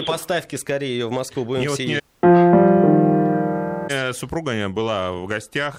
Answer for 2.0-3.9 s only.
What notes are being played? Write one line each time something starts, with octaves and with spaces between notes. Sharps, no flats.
F3
G3
D#3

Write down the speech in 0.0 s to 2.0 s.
наша. поставки скорее ее в Москву, будем Мне вот все есть.